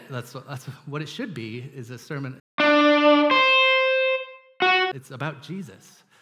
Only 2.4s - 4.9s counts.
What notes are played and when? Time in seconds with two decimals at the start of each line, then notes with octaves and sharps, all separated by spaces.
2.60 D4
3.31 C5
4.62 F#4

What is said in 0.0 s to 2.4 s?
That's, that's what it should be, is a sermon.